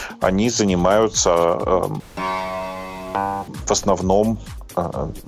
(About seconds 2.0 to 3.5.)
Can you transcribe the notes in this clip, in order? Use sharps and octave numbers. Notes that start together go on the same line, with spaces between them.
F#2
G2